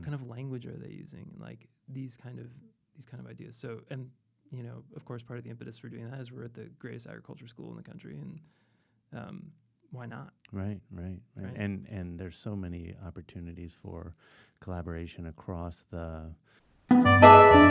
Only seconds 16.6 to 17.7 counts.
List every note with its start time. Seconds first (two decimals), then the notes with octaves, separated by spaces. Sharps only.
16.91 B3
17.05 G2 D5
17.22 G#4 B4 D#5 E5 A5 D6
17.51 F2 D4 D5